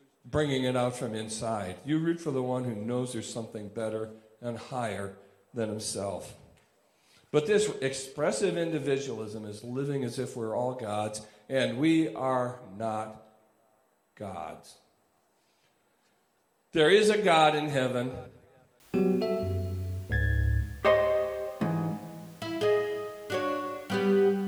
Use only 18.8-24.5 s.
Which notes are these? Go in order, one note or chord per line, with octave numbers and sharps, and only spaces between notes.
F#3 G3 B3 F#4 G4
F#4 A4 E5
F#2
C#2 G#2 G#6 A6
G4 C5 C#5 D#5 C6
G#2 E3
E4
G#4 D#5
D4 F#4 C#5
G3 B3 G4